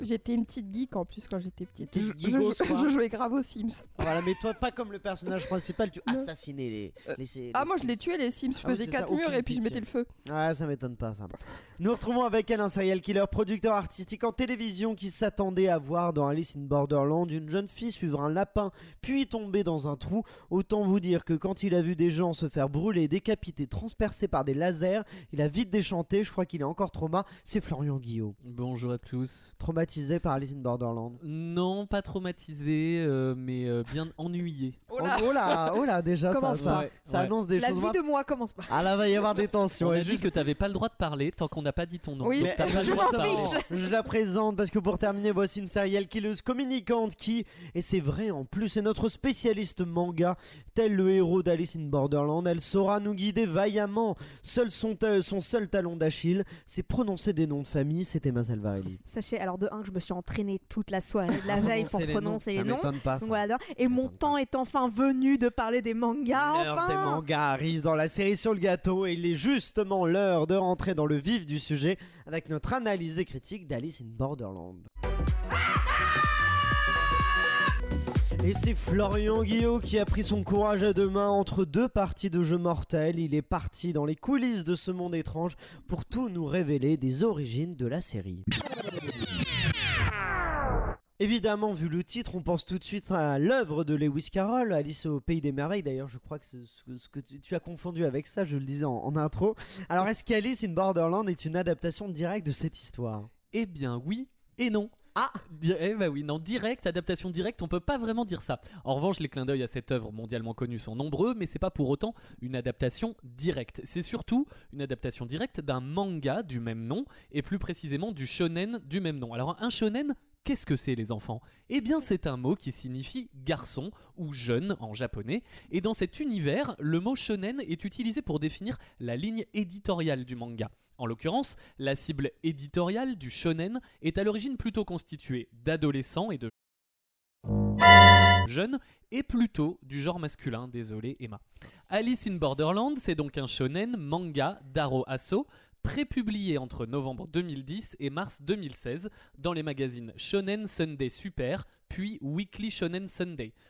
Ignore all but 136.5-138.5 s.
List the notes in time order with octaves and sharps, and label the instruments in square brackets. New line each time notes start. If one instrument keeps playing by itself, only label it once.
[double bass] G#1
[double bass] F#2 G3 [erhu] F5 [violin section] B5 A6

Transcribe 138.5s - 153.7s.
jeunes, et plutôt du genre masculin, désolé Emma. Alice in Borderland, c'est donc un shonen manga d'Aro Asso, prépublié entre novembre 2010 et mars 2016 dans les magazines Shonen Sunday Super, puis Weekly Shonen Sunday,